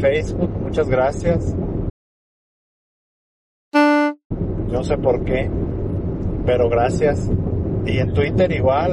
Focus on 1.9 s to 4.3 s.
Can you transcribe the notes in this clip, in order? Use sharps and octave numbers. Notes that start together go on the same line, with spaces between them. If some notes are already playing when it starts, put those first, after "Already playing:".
D4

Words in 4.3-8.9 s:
Yo no sé por qué, pero gracias. Y en Twitter igual,